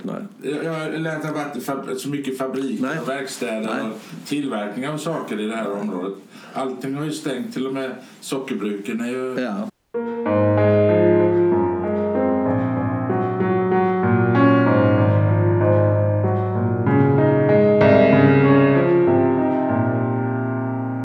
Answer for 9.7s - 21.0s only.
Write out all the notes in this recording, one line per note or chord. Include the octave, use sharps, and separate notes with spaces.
A#3
G#2
G#3
F3
F3
F#2
G#3
C4
A#1
A#1
F#3
F#3
F#3
A#2
C#4
G#2
G#1
F3
G#2
G#2
F#3
A#2
C#3
D#4
G#3
C2
C#3
C#4
F3
C3
D#4
A#2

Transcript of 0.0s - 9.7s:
nej. Ja, att det varit så mycket fabriker nej. och verkstäder nej. och tillverkning av saker i det här området. Allting har ju stängt, till och med sockerbruken är ju... Ja,